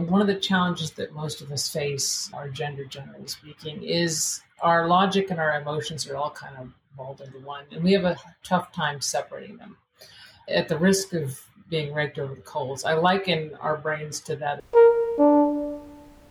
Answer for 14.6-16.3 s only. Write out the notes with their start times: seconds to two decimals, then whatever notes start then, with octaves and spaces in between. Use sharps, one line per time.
14.75 A#4
15.19 D4